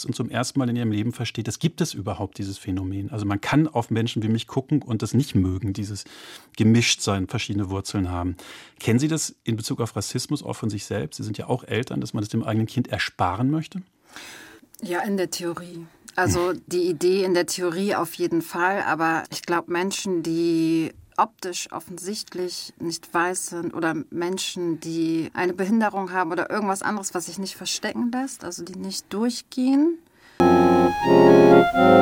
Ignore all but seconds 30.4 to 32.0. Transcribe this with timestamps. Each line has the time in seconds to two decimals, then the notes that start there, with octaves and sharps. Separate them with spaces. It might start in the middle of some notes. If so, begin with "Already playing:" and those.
Already playing: F#2 F3 C4 G#5
31.01 C3 F3 G#3 C#4 A#5
31.26 G#5
31.50 F5
31.73 G#2 F#3 C4 F5